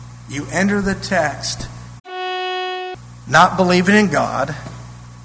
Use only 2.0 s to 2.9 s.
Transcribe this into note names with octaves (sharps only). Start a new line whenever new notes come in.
F#4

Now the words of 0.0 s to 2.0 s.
you enter the text